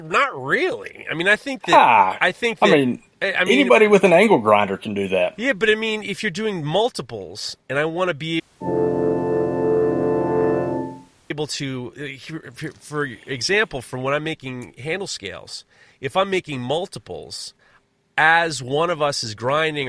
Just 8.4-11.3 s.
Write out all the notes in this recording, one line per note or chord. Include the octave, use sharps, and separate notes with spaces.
C2 F2 A2 D3 D4 A5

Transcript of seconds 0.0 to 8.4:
not really. I mean, I think that Ah, I think I mean, I mean, anybody with an angle grinder can do that. Yeah, but I mean, if you're doing multiples, and I want to be